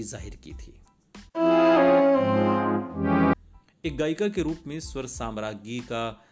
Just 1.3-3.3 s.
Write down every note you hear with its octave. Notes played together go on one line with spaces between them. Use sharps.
F3 C4 E4 F4 G#4
C#4
G#2 F3 G#3 C4
F2 E3 G#3 C#4 G4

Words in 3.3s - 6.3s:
एक गायिका के रूप में स्वर साम्राज्ञी का